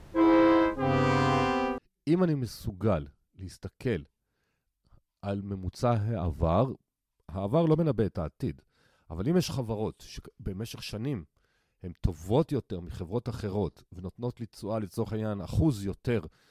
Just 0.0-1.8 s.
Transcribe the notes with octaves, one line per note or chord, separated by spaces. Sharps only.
G#2 E4 C5
G2 C#3 B3 C4 G4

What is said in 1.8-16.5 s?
אם אני מסוגל להסתכל על ממוצע העבר, העבר לא מנבא את העתיד, אבל אם יש חברות שבמשך שנים הן טובות יותר מחברות אחרות ונותנות לי תשואה, לצורך העניין, אחוז יותר